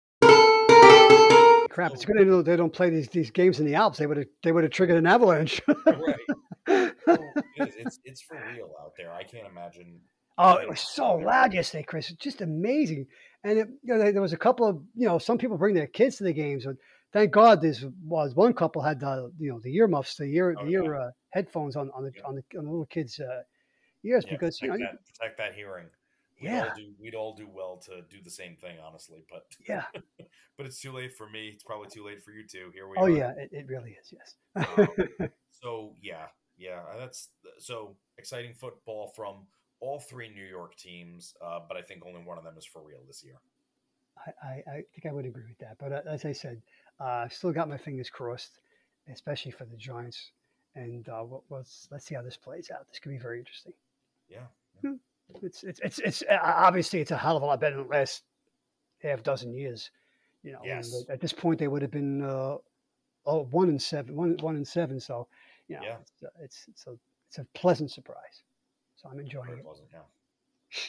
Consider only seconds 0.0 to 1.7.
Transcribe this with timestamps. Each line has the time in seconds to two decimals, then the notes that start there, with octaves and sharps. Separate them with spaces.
0.22 A#4
0.29 A4
0.69 A#4
0.82 G4
0.89 A4
1.10 A4
1.30 A#4